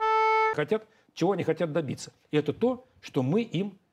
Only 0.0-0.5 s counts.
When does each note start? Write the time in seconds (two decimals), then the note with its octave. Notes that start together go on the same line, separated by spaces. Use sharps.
0.01 A4